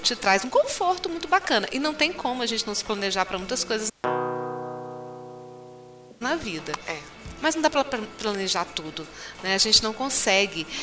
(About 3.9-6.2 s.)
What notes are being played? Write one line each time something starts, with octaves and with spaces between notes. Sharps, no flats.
B2 D#3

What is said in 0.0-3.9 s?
te traz um conforto muito bacana e não tem como a gente não se planejar para muitas coisas